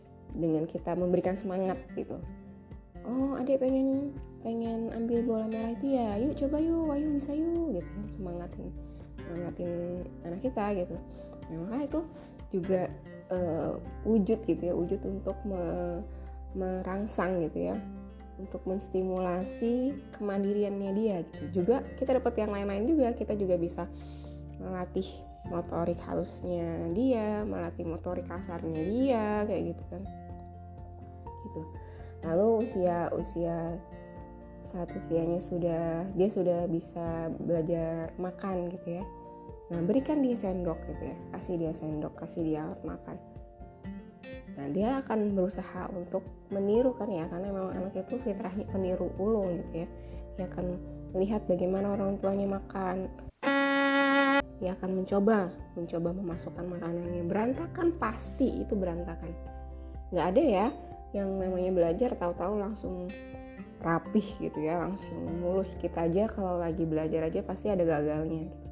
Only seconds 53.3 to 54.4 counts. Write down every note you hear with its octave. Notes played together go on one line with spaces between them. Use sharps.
C#4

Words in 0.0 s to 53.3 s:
Dengan kita memberikan semangat gitu. Oh adik pengen pengen ambil bola merah itu ya, yuk coba yuk, ayo bisa yuk gitu kan semangatin semangatin anak kita gitu. Nah maka itu juga uh, wujud gitu ya wujud untuk me, merangsang gitu ya untuk menstimulasi kemandiriannya dia gitu. juga kita dapat yang lain-lain juga kita juga bisa melatih motorik halusnya dia melatih motorik kasarnya dia kayak gitu kan. Gitu. Lalu usia usia saat usianya sudah dia sudah bisa belajar makan gitu ya nah berikan dia sendok gitu ya kasih dia sendok kasih dia alat makan Nah dia akan berusaha untuk meniru kan ya karena memang anak itu fitrahnya peniru ulung gitu ya. Dia akan melihat bagaimana orang tuanya makan.